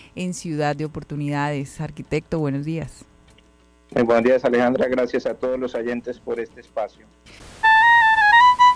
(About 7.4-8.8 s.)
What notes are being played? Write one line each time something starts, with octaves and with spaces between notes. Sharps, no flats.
A5
A#5
A5
A5
G#5
A#5
B5
B5